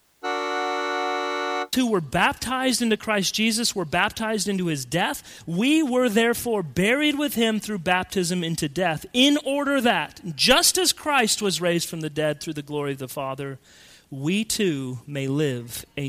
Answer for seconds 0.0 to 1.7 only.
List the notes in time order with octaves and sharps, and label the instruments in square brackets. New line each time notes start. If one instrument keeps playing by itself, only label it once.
[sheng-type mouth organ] D4 F#4 A#4 F#5 E6 F#6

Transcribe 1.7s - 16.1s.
who were baptized into Christ Jesus were baptized into his death? We were therefore buried with him through baptism into death, in order that, just as Christ was raised from the dead through the glory of the Father, we too may live a